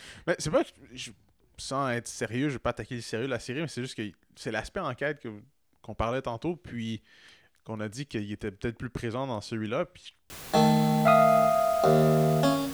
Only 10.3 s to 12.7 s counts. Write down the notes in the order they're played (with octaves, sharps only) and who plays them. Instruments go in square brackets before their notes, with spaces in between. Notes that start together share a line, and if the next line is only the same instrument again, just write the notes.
[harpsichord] D#3 A3
[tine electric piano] E5 F5 D#6
[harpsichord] D#2
C#4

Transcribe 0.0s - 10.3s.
Mais c'est pas je- sans être sérieux, je vais pas attaquer le sérieux de la série, mais c'est juste que c'est l'aspect enquête que- qu'on parlait tantôt, puis qu'on a dit qu'il était peut-être plus présent dans celui-là, puis